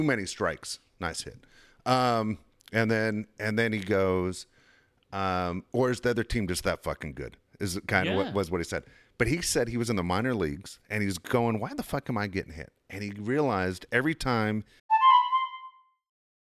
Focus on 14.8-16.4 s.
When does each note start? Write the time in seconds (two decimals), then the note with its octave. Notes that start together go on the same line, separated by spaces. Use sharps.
14.90 A5
15.01 C6
15.11 B5
15.31 C6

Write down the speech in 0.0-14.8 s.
many strikes? Nice hit. Um, and then and then he goes, Um, or is the other team just that fucking good? Is kind of what was what he said. But he said he was in the minor leagues and he's going, why the fuck am I getting hit? And he realized every time